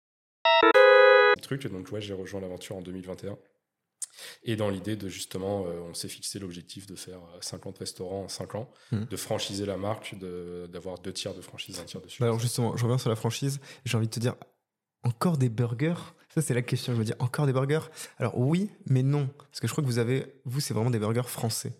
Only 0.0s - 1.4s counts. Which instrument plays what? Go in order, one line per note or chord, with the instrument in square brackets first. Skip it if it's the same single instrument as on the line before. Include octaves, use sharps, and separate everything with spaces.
[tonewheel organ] E5 A#5
E4 A4 A#4
[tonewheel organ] G#4 B4 [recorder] C5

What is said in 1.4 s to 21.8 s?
le truc. Donc, ouais, j'ai rejoint l'aventure en 2021. Et dans l'idée de justement, euh, on s'est fixé l'objectif de faire 50 restaurants en 5 ans, hmm. de franchiser la marque, d'avoir deux tiers de franchise, un tiers de bah alors justement, je reviens sur la franchise. J'ai envie de te dire, encore des burgers? Ça, c'est la question. Je me dis, encore des burgers? Alors oui, mais non. Parce que je crois que vous avez, vous, c'est vraiment des burgers français.